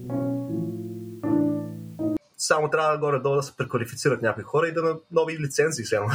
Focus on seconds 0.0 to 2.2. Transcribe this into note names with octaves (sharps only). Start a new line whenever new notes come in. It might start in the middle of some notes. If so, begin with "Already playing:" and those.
Already playing: B2 F#3
C#4
A2 F3
A2 E3 D4
A2 D#4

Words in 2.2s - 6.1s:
само трябва горе-долу да се преквалифицират някои хора и да на нови лицензии сега да